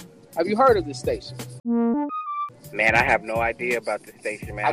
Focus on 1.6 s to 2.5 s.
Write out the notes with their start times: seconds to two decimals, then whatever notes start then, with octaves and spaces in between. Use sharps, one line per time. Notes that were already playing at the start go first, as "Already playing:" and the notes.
1.65 A#3
1.94 D4
2.09 D#6
2.26 D6